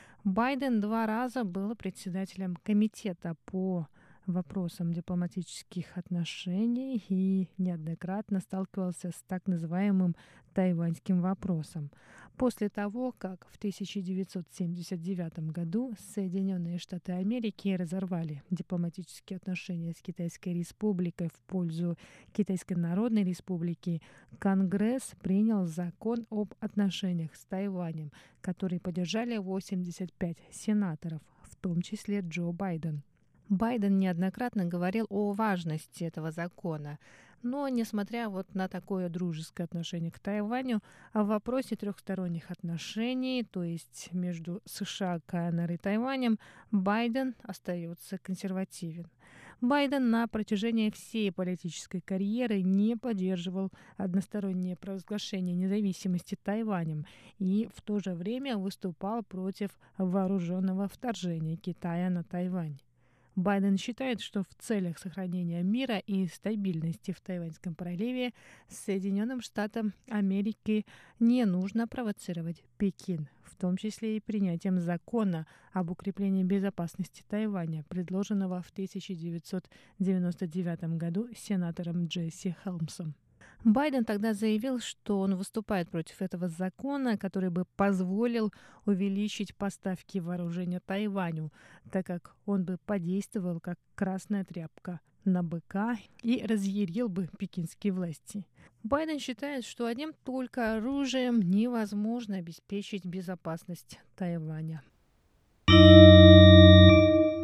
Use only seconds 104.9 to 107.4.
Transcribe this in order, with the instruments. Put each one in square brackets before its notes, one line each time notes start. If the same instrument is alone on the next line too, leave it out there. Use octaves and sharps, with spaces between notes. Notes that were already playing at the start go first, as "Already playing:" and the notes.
[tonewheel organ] F#2 D6 A#6 [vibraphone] D#4 E4 D#5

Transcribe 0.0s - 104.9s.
Байден два раза был председателем комитета по вопросам дипломатических отношений и неоднократно сталкивался с так называемым тайваньским вопросом. После того, как в 1979 году Соединенные Штаты Америки разорвали дипломатические отношения с Китайской Республикой в пользу Китайской Народной Республики, Конгресс принял закон об отношениях с Тайванем, который поддержали 85 сенаторов, в том числе Джо Байден. Байден неоднократно говорил о важности этого закона. Но, несмотря вот на такое дружеское отношение к Тайваню, в вопросе трехсторонних отношений, то есть между США, КНР и Тайванем, Байден остается консервативен. Байден на протяжении всей политической карьеры не поддерживал одностороннее провозглашение независимости Тайванем и в то же время выступал против вооруженного вторжения Китая на Тайвань. Байден считает, что в целях сохранения мира и стабильности в Тайваньском проливе Соединенным Штатам Америки не нужно провоцировать Пекин, в том числе и принятием закона об укреплении безопасности Тайваня, предложенного в 1999 году сенатором Джесси Хелмсом. Байден тогда заявил, что он выступает против этого закона, который бы позволил увеличить поставки вооружения Тайваню, так как он бы подействовал как красная тряпка на быка и разъярил бы пекинские власти. Байден считает, что одним только оружием невозможно обеспечить безопасность Тайваня.